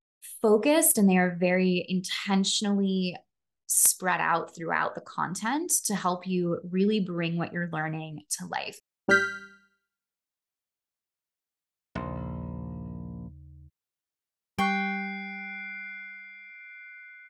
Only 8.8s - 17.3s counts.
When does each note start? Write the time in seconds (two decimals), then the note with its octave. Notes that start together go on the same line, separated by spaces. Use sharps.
9.08 A1 G3 F6 G6 B6
11.95 A#1 D#2 C#3 C6
14.58 G3 G5 C#6 F#6 C7 D7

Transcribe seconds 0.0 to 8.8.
focused and they are very intentionally spread out throughout the content to help you really bring what you're learning to life.